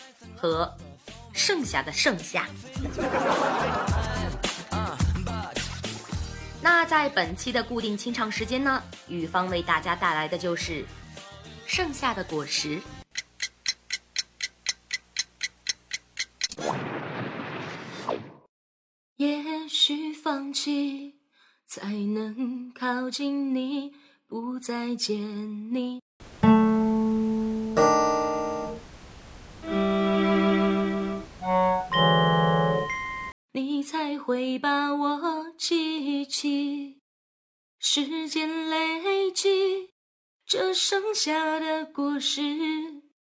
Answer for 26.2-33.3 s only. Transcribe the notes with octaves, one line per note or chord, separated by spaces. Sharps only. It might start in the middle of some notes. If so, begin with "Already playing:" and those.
A3
D#3 D4
G3 E4
F#3 F#5
G#2 D3 E3 F#3 C6 A#6 G7
C7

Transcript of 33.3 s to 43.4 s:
你才会把我记起。时间累积，这剩下的果实，